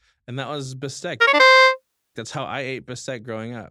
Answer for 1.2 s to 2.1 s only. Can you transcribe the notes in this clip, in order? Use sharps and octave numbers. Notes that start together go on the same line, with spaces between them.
A#4
C#5
D4
C5